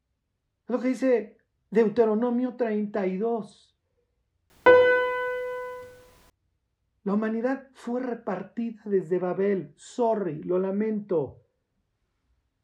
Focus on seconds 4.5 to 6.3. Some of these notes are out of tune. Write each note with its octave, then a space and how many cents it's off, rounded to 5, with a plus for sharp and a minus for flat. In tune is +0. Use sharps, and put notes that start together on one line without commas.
B4 +20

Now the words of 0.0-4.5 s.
Lo que dice Deuteronomio 32.